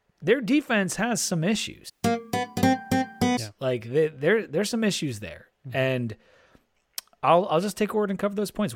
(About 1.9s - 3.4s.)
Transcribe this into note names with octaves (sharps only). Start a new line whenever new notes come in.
A#3
B3
B3
C4
C4
B3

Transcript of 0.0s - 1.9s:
their defense has some issues.